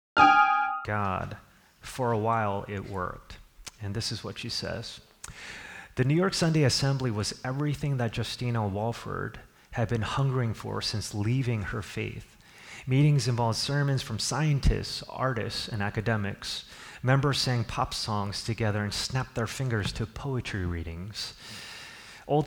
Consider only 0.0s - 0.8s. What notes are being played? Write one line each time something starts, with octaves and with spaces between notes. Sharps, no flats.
G5 G#5 D#6 F6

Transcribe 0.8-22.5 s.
God. For a while, it worked. And this is what she says. The New York Sunday Assembly was everything that Justina Walford had been hungering for since leaving her faith. Meetings involved sermons from scientists, artists, and academics. Members sang pop songs together and snapped their fingers to poetry readings. Old